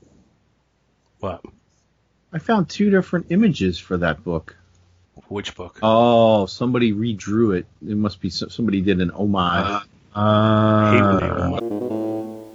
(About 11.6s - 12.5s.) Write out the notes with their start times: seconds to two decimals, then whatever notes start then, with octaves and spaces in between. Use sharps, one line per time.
11.61 A#2
11.70 G#2
11.80 B2
11.90 A2